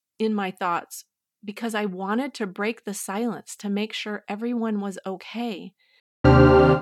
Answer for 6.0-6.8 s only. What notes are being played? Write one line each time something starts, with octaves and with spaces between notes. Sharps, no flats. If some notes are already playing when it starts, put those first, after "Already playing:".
D#2 C3 D4 G4 C5 F6